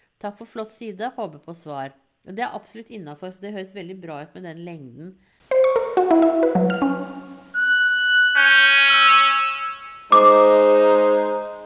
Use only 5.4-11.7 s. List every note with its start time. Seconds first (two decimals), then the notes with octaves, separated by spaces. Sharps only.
5.51 C5
5.64 C#6
5.76 A#4
5.97 F#4
6.11 E4
6.22 E5
6.43 B4
6.55 F#3
6.70 F6
6.82 C#4
7.57 F#6
8.37 C#4 G6
8.89 E6
10.12 G#3 D#4 C5 D6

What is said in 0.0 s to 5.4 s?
Takk for flott side. Håper på svar. Det er absolutt innafor, så det høres veldig bra ut med den lengden.